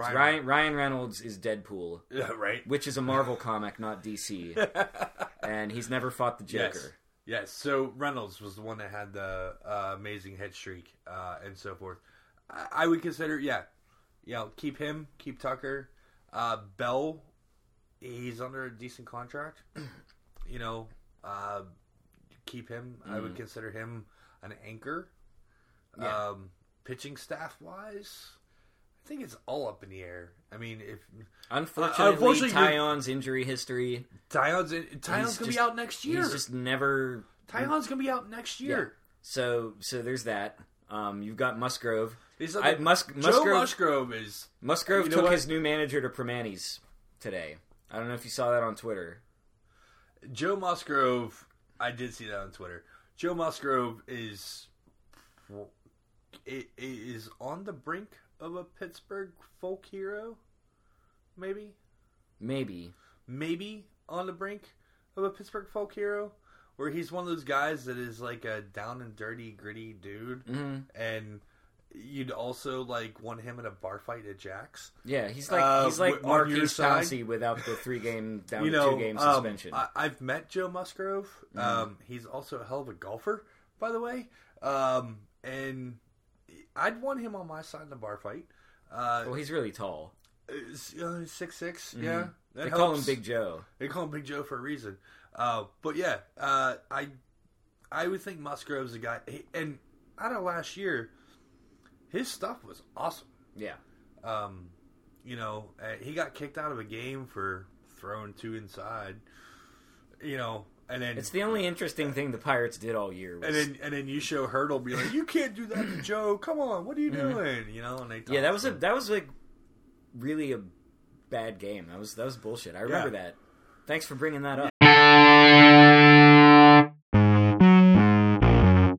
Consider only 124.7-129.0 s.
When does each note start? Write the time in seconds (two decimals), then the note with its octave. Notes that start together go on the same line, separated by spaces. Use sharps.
124.82 D3 A4
127.14 G#2
127.61 F#3
127.95 G#2
128.42 A#1
128.62 F#2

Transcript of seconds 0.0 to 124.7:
Bryan Ryan, Ryan Reynolds is Deadpool, Yeah, right. which is a Marvel comic, not DC. and he's never fought the Joker. Yes. Yes. So Reynolds was the one that had the uh, amazing head streak uh, and so forth. I, I would consider, yeah, yeah, keep him, keep Tucker, uh, Bell. He's under a decent contract. you know, uh, keep him. I would consider him an anchor. Yeah. Um, pitching staff wise, I think it's all up in the air. I mean, if Unfortunately, unfortunately, you're- Taillon's injury history. Taillon's Taillon's gonna just- be out next year. He's just never. Taillon's gonna be out next year. So so there's that. Um, you've got Musgrove. I, Mus- Joe Musgrove, Musgrove is Musgrove You know took what? his new manager to Primanti's today. I don't know if you saw that on Twitter. Joe Musgrove. I did see that on Twitter. Joe Musgrove is i- is on the brink of a Pittsburgh folk hero. Maybe, Maybe. maybe on the brink of a Pittsburgh folk hero, where he's one of those guys that is like a down and dirty, gritty dude, hmm and you'd also like want him in a bar fight at Jack's. Yeah, he's like Uh, he's like Maurkice? Pouncey without the three game down you know, two game um, suspension. I, I've met Joe Musgrove. Mm-hmm. Um, he's also a hell of a golfer, by the way. Um, and I'd want him on my side in the bar fight. Uh, well, he's really tall. uh, six six, yeah. Mm-hmm. They call him. Big Joe. They call him Big Joe for a reason. Uh, but yeah, uh, I I would think Musgrove's a guy. he- And out of last year, his stuff was awesome. Yeah. Um, you know, uh, he got kicked out of a game for throwing two inside. You know, and then It's the only interesting thing the Pirates did all year. Was, and then and then you show Hurdle be like, "You can't do that to Joe. Come on, what are you doing?" You know, and they yeah, that was a that was like really a bad game. That was that was bullshit. I remember Yeah. that. Thanks for bringing that up.